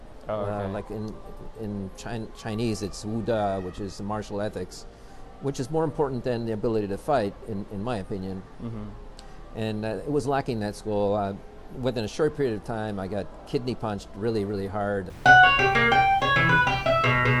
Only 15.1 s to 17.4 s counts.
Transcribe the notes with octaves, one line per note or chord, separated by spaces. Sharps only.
F#5
C#5
G4
A#3
G5
C#5
E3
B4
G4
E5
B2
B2